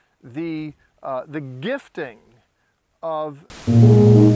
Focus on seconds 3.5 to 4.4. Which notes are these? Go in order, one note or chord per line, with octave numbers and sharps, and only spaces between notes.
A#2
G#3
A#2
D#4